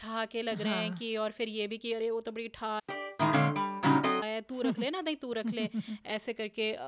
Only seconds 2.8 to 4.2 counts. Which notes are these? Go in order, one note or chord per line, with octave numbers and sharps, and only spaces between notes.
G4 D5
A2 D#3 G#3 D#4
A#2 D3 G#3 C4 C#5 F5
G3
A#2 C#3 F#3 G3 C#4 D#4
F#3 C4 A4 D#5